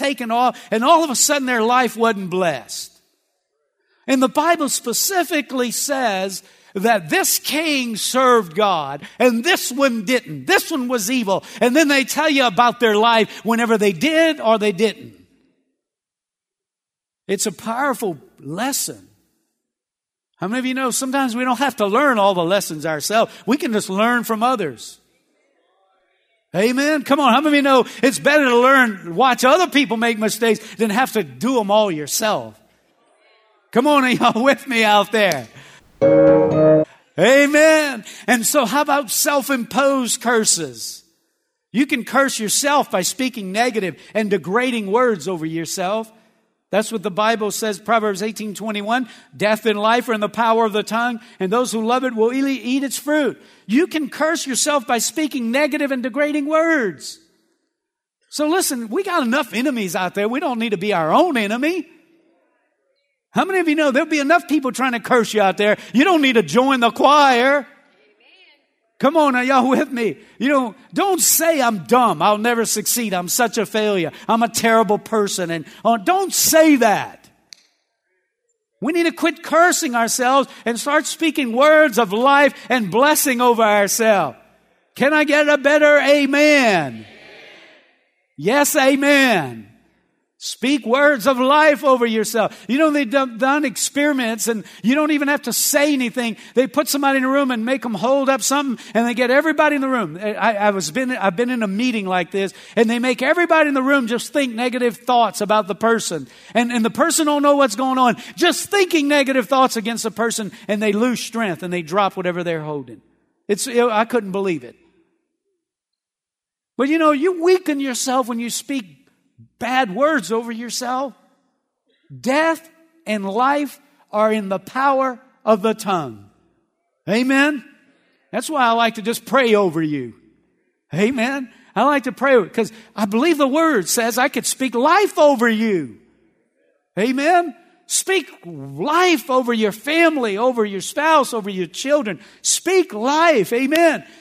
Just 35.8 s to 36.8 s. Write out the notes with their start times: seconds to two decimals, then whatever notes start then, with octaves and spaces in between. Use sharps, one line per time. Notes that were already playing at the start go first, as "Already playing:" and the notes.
36.02 D#3 C#5
36.27 F#2
36.51 D#3 D#5